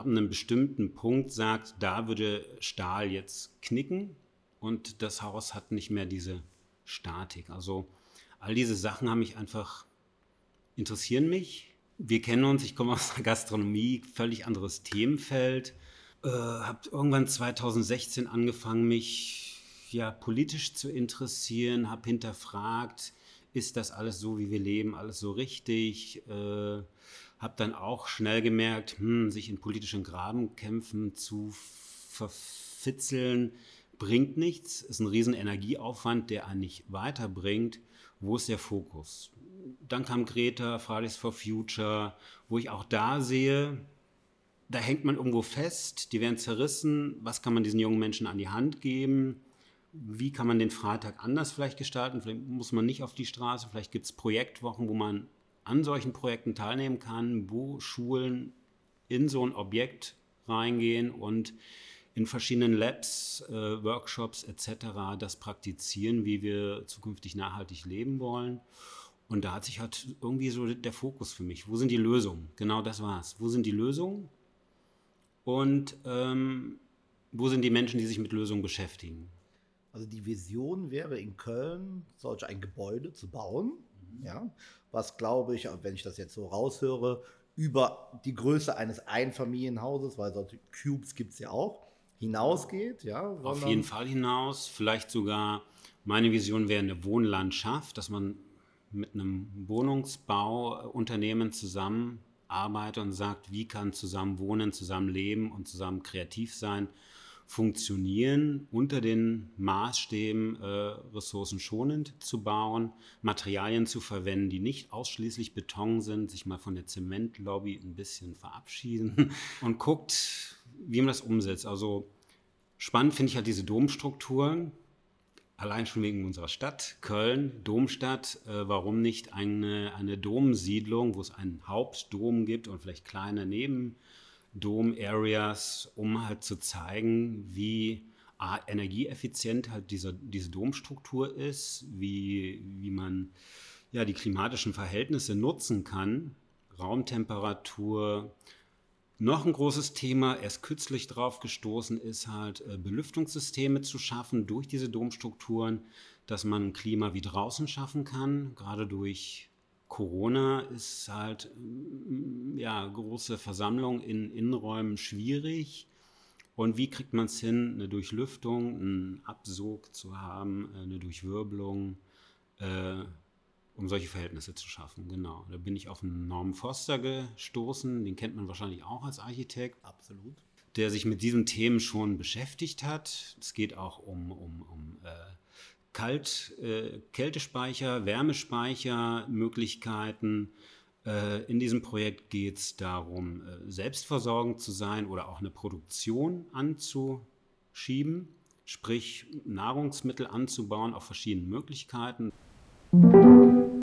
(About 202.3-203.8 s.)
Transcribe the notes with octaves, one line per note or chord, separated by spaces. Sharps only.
F3
A#3
G4
B3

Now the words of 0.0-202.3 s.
einem bestimmten Punkt sagt, da würde Stahl jetzt knicken und das Haus hat nicht mehr diese Statik. Also all diese Sachen haben mich einfach interessieren mich. Wir kennen uns, ich komme aus der Gastronomie, völlig anderes Themenfeld. Äh, habe irgendwann 2016 angefangen, mich ja politisch zu interessieren, habe hinterfragt, ist das alles so, wie wir leben, alles so richtig? Äh, habe dann auch schnell gemerkt, hm, sich in politischen Grabenkämpfen zu verfitzeln, bringt nichts, ist ein riesen Energieaufwand, der einen nicht weiterbringt. Wo ist der Fokus? Dann kam Greta, Fridays for Future, wo ich auch da sehe, da hängt man irgendwo fest, die werden zerrissen. Was kann man diesen jungen Menschen an die Hand geben? Wie kann man den Freitag anders vielleicht gestalten? Vielleicht muss man nicht auf die Straße, vielleicht gibt es Projektwochen, wo man an solchen Projekten teilnehmen kann, wo Schulen in so ein Objekt reingehen und in verschiedenen Labs, äh, Workshops etc. das praktizieren, wie wir zukünftig nachhaltig leben wollen. Und da hat sich halt irgendwie so der Fokus für mich. Wo sind die Lösungen? Genau das war's. Wo sind die Lösungen? Und ähm, wo sind die Menschen, die sich mit Lösungen beschäftigen? Also die Vision wäre in Köln, solch ein Gebäude zu bauen, ja, was glaube ich, wenn ich das jetzt so raushöre, über die Größe eines Einfamilienhauses, weil solche Cubes gibt es ja auch, hinausgeht. Ja, Auf jeden Fall hinaus. Vielleicht sogar, meine Vision wäre eine Wohnlandschaft, dass man mit einem Wohnungsbauunternehmen zusammenarbeitet und sagt, wie kann zusammen wohnen, zusammen leben und zusammen kreativ sein funktionieren, unter den Maßstäben äh, ressourcenschonend zu bauen, Materialien zu verwenden, die nicht ausschließlich Beton sind, sich mal von der Zementlobby ein bisschen verabschieden und guckt, wie man das umsetzt. Also spannend finde ich halt diese Domstrukturen, allein schon wegen unserer Stadt, Köln, Domstadt, äh, warum nicht eine, eine Domsiedlung, wo es einen Hauptdom gibt und vielleicht kleine Neben- Dom-Areas, um halt zu zeigen, wie energieeffizient halt diese, diese Domstruktur ist, wie, wie man ja, die klimatischen Verhältnisse nutzen kann, Raumtemperatur. Noch ein großes Thema, erst kürzlich drauf gestoßen ist halt, äh, Belüftungssysteme zu schaffen durch diese Domstrukturen, dass man Klima wie draußen schaffen kann, gerade durch Corona ist halt mm, ja große Versammlung in Innenräumen schwierig. Und wie kriegt man es hin, eine Durchlüftung, einen Absog zu haben, eine Durchwirbelung, äh, um solche Verhältnisse zu schaffen? Genau. Da bin ich auf einen Norm Foster gestoßen, den kennt man wahrscheinlich auch als Architekt. Absolut. Der sich mit diesen Themen schon beschäftigt hat. Es geht auch um, um, um äh, Kalt, äh, Kältespeicher, Wärmespeicher, Möglichkeiten. Äh, in diesem Projekt geht es darum, äh, selbstversorgend zu sein oder auch eine Produktion anzuschieben, sprich Nahrungsmittel anzubauen auf verschiedenen Möglichkeiten.